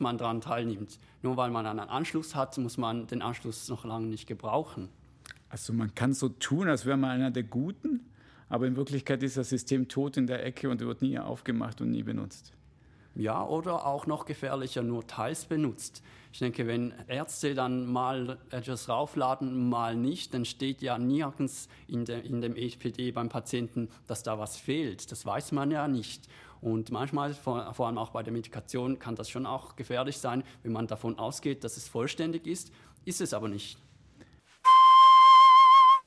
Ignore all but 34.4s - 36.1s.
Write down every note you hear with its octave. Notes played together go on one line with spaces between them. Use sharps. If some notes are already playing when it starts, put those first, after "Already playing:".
C6